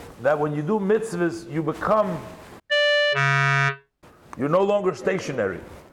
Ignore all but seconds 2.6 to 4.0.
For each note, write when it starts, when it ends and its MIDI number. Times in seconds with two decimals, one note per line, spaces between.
2.70 3.12 74
3.14 3.68 49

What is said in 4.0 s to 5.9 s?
you're no longer stationary.